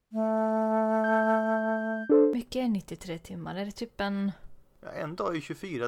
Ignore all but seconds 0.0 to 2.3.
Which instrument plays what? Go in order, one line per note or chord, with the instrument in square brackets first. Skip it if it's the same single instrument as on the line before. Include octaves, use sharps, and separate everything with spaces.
[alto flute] A3
[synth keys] G6
D4 A4 C5